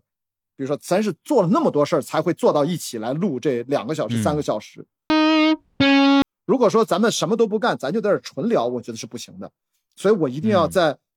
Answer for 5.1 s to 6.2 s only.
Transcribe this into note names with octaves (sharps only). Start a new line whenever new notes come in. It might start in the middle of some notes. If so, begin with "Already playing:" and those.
Already playing: D#4
C#4